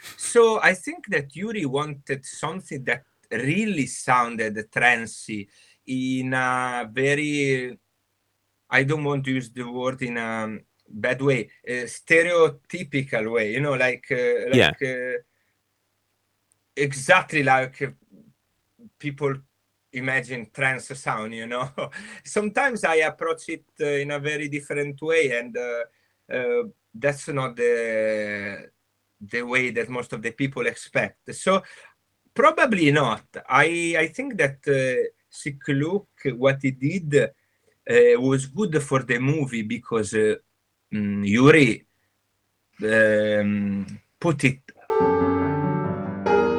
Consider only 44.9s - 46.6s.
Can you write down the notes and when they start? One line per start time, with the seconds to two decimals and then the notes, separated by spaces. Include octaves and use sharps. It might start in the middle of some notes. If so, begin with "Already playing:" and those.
Already playing: G4 A4
45.00 F#2
45.21 F#2
45.42 D3
45.63 F#3
45.84 G2
46.06 G2
46.26 E2 G#4 A#4